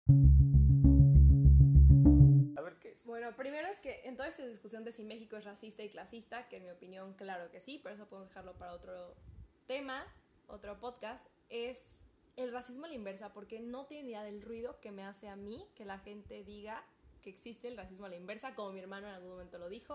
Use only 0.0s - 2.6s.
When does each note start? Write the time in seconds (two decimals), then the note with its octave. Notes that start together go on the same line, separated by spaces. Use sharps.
0.09 C#3
0.23 C#2
0.39 C#3
0.54 C#2
0.69 C#3
0.84 C#2 C#4
0.99 C#3
1.15 C#2
1.29 C#3
1.45 C#2
1.60 C#3
1.75 C#2
1.90 C#3
2.05 C#2 D4
2.20 C#3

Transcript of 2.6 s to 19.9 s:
A ver, ¿qué es? Bueno, primero es que en toda esta discusión de si México es racista y clasista, que en mi opinión, claro que sí, pero eso podemos dejarlo para otro tema, otro podcast, es el racismo a la inversa, porque no tiene idea del ruido que me hace a mí que la gente diga que existe el racismo a la inversa, como mi hermano en algún momento lo dijo.